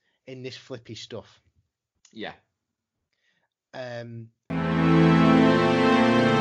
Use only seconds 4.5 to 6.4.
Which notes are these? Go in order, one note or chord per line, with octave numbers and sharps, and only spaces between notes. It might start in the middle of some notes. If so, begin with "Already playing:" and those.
Already playing: E2 E3 A3 C4
E5
A#2 A3 C4 C5
C5
E2 D3 A3 C4 C5